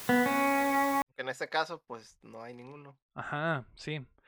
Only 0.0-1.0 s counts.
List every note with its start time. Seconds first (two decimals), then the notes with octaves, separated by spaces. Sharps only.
0.09 B3
0.26 C#4